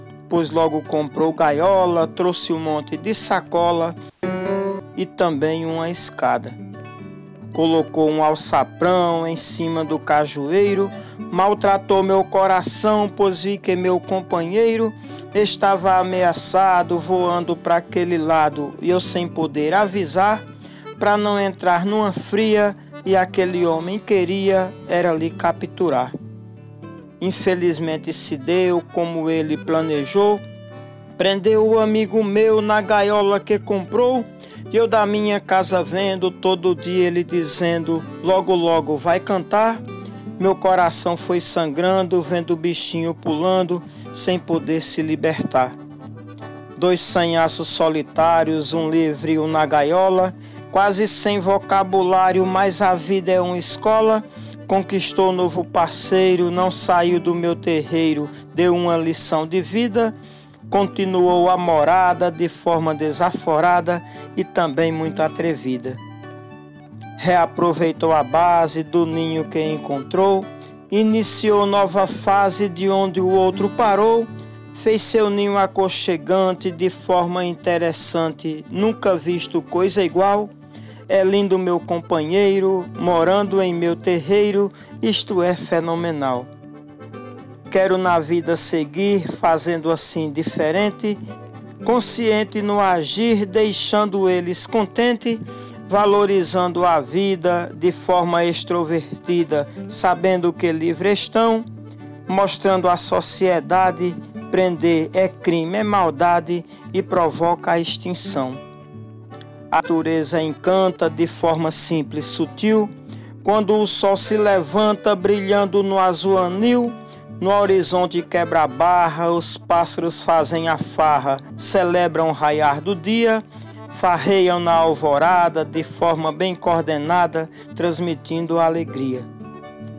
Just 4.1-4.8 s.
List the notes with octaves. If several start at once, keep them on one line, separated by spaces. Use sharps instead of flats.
F#3
G3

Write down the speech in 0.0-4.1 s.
pois logo comprou gaiola, trouxe um monte de sacola